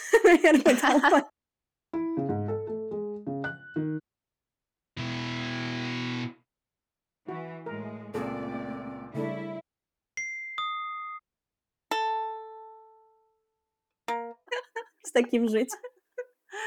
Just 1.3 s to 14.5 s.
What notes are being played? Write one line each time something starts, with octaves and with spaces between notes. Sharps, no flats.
E4
C#3
G#2
A4
A3
G#3
C#3
F#6
D#3
B2 E4
E3 F#4
A2 G#3 A#4
C#2 A#2 A3 C4 G#4 A4 D5
C#3 G3 A3 D4 E4
C7
D#6
A4
A#3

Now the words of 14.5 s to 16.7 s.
с таким жить.